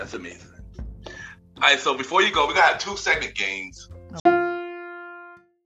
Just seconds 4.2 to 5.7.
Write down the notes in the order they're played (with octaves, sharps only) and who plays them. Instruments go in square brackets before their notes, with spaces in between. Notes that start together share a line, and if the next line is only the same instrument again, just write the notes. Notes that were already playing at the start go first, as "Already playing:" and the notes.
[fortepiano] F4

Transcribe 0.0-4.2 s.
That's amazing. All right, so before you go, we got two segment games. Okay.